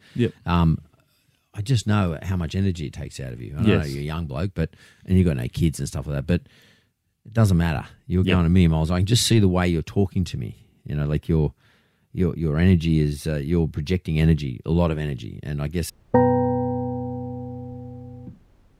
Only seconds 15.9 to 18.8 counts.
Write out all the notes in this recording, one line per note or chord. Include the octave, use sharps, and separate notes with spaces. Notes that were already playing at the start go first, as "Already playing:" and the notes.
F#2 B2 B3 B4 G5 A#5